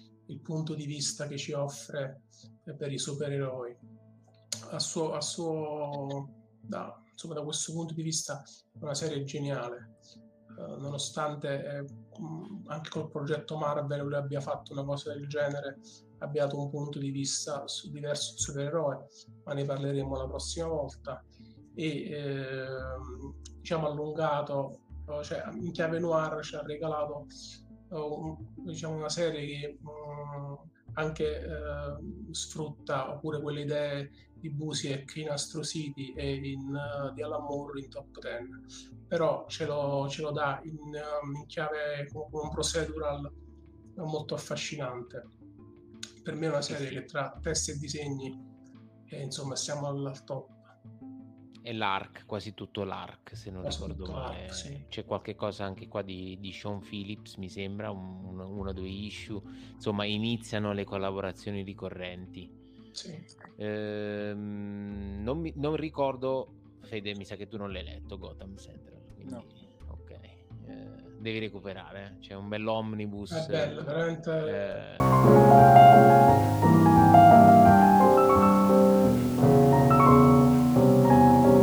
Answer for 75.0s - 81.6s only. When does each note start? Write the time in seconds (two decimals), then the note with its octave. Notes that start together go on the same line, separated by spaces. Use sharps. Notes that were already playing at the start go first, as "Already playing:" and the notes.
Already playing: C2 C#6
75.12 C6
75.24 A#2 G#3 C#4
75.36 G#5
75.51 F5
75.58 C2 G5
75.76 F5
75.87 G5
75.93 A#2 G#3 C#4 F5
76.10 G#5
76.27 G#1 A#5
76.62 G2 E3 A#3 A#5
76.86 G#5
76.96 G#1 G5
77.14 F5
77.30 G2 E3 A#3 E5
77.48 F5
77.65 G2 G5
77.82 G#5
78.00 G3 C4 C6
78.17 E6
78.29 C#6
78.35 G2
78.42 E6
78.69 G3 C4
79.04 E1
79.38 E2 C#3
79.72 E1 A#5
79.91 E6
80.00 C#6
80.06 E2 C#3 C6
80.41 E2
80.76 C3 G3 C#4
81.05 A#5
81.10 E2 G#5
81.44 C3 G3 C#4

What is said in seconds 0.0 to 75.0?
il punto di vista che ci offre per i supereroi. a suo, a suo da, insomma, da questo punto di vista una serie geniale. Uh, nonostante eh, anche col progetto Marvel lui abbia fatto una cosa del genere, abbia dato un punto di vista su diverso supereroe, ma ne parleremo la prossima volta. E eh, diciamo allungato, cioè in chiave noir ci ha regalato uh, diciamo una serie che uh, anche eh, sfrutta oppure quelle idee di Busiek in Astro City e in, uh, di Alan Moore in Top Ten. Però ce lo, ce lo dà in, um, in chiave con un procedural molto affascinante. Per me è una serie che tra test e disegni eh, insomma siamo al top è l'ARC, quasi tutto l'ARC se non quasi ricordo male. Sì. C'è qualche cosa anche qua di, di Sean Phillips, mi sembra, un, uno o due issue. Insomma, iniziano le collaborazioni ricorrenti. Sì. Ehm, non, mi, non, ricordo, Fede, mi sa che tu non l'hai letto Gotham Central. Quindi, no. ok. Eh, devi recuperare, eh. c'è un bell'omnibus. È bello, veramente.